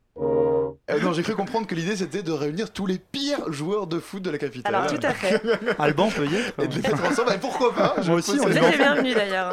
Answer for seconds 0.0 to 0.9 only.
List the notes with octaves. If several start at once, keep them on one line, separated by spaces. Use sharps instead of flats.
D#2 C#3 A#4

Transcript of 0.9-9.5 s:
Non, j'ai cru comprendre que l'idée c'était de réunir tous les pires joueurs de foot de la capitale. Alors, tout à fait. Alban peut y être. Et de les mettre ensemble, et pourquoi pas Moi aussi, on les bienvenus d'ailleurs.